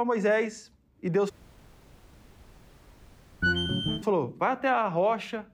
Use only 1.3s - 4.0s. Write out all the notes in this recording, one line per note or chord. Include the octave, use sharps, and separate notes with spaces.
F2 F3 F#6
G7
A2 C#3 F#3
E1 D#3 A3